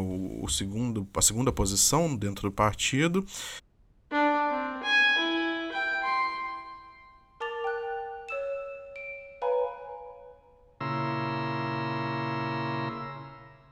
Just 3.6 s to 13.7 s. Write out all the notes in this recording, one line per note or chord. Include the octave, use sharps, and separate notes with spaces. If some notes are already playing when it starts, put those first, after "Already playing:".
D4
C4
G#5
E4
G5
C6
A#4 A5 D6 A6 F7
G5 F#6
C#5 E6 E7
D7
B4 C#5 F5 G#5 A#5 B5
A#2 C#3 E4 A#5 C6 E6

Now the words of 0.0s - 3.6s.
o, o segundo, a segunda posição dentro do partido,